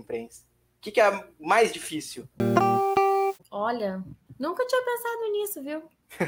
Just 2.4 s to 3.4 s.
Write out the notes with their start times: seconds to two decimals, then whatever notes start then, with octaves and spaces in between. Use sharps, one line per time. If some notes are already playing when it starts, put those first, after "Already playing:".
Already playing: A#2 G3
2.57 F4
2.61 G4
2.97 G4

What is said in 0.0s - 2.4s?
imprensa? O que, que é mais difícil?